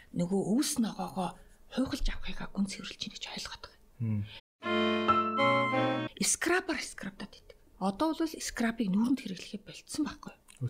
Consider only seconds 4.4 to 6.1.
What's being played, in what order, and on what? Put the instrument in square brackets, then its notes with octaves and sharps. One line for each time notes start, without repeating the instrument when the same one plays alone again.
[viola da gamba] G2 A3 [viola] F4 D#5
[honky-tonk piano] E6
[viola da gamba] B2 [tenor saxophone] C#4 [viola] C6
[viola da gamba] B2 A3 C#5 [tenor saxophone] C4 [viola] D#4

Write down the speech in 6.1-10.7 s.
Скрабар скрабдаад байдаг. Одоо бол скрабыг нүүрэнд хэрэглэхээ болцсон байхгүй юу?